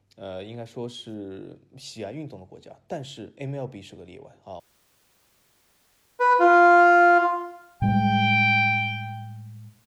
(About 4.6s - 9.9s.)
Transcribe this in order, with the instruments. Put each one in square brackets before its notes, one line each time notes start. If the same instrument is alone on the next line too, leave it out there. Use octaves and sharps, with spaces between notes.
[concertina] B4
F4
[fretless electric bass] A2 G3 G#3 [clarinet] G5